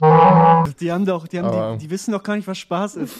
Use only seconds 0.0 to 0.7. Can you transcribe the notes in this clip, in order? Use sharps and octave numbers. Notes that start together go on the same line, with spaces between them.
D#3
E3
F#3
E3